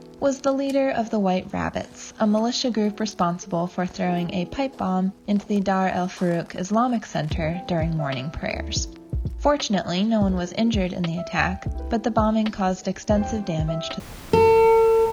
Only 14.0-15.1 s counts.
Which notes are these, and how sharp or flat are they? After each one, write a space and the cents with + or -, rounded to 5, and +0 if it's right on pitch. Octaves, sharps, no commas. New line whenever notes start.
A4 +40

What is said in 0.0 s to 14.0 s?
was the leader of the White Rabbits, a militia group responsible for throwing a pipe bomb into the Dar al-Farooq Islamic Center during morning prayers. Fortunately, no one was injured in the attack, but the bombing caused extensive damage to